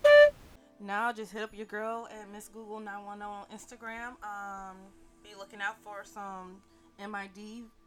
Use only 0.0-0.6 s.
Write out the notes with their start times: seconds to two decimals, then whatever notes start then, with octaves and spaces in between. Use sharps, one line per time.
0.04 D5